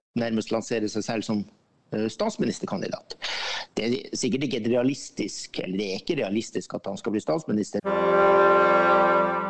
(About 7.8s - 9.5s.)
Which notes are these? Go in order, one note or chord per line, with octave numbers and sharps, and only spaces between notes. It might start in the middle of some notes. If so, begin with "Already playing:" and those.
F2 G3